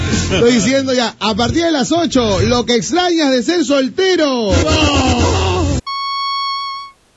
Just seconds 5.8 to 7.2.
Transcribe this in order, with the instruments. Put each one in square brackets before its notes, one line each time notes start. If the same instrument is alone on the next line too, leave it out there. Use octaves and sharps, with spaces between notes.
[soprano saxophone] C#6